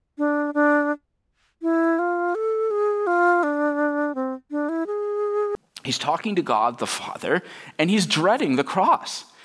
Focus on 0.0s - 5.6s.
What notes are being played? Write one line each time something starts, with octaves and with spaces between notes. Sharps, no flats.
D4
D4
E4
F4
A4
G#4
F4
D4
C4
D4
E4
G#4